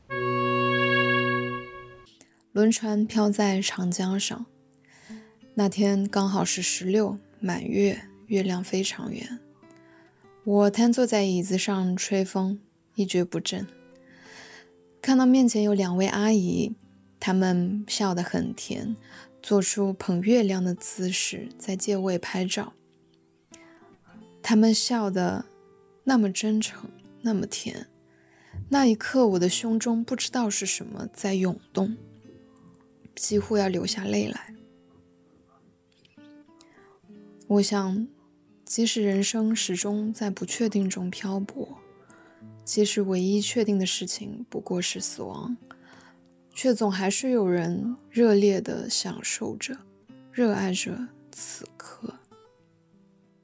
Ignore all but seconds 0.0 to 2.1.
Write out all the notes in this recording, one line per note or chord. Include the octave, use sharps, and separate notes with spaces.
B2 C#5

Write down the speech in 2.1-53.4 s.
轮船飘在长江上。那天刚好是十六满月，月亮非常圆。我瘫坐在椅子上吹风，一蹶不振。看到面前有两位阿姨，她们笑得很甜，做出捧月亮的姿势，在借位拍照。她们笑得。那么真诚，那么甜。那一刻，我的胸中不知道是什么在涌动，几乎要流下泪来。我想，即使人生始终在不确定中漂泊，即使唯一确定的事情不过是死亡，却总还是有人热烈地享受着、热爱着此刻。